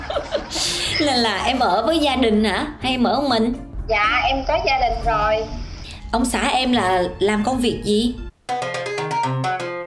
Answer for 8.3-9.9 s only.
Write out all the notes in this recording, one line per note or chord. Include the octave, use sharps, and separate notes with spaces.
B3
F3
F3
G#4
D#3
A#4
C3
F#3
F3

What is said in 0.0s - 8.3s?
là là em ở với gia đình hả? Hay em ở một mình? Dạ em có gia đình rồi. Ông xã em là làm công việc gì?